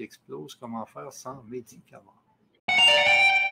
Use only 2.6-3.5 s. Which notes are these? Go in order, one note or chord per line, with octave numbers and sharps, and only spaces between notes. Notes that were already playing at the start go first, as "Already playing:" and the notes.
F#5
A#5
D5
F#5
G5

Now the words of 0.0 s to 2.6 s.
explose, comment faire sans médicaments?